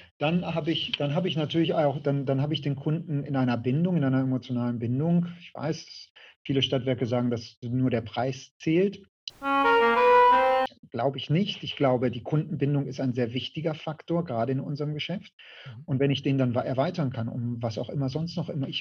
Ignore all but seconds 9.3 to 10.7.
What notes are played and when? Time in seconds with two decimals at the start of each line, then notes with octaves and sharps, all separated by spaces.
9.44 C#4
9.64 A#4
9.81 A#3
9.96 B4
10.32 C4